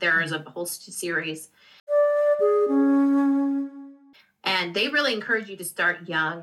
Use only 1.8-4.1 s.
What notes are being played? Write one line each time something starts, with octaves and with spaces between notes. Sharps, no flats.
D5
G#4
C#4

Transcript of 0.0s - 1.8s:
There is a whole series,